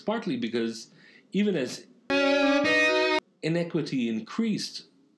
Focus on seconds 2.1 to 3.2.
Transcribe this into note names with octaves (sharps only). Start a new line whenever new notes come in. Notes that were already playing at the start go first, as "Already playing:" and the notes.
Already playing: C#4 F#4
D5
D4
D#4 B4
F#4